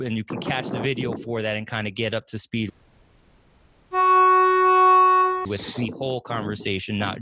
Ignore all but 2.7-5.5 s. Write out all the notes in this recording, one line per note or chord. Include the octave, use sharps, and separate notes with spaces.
F#4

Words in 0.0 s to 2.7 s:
and you can catch the video for that and kind of get up to speed